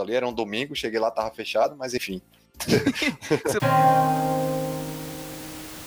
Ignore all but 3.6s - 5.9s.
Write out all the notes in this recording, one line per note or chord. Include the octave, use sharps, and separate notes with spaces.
D#3 C4 C#4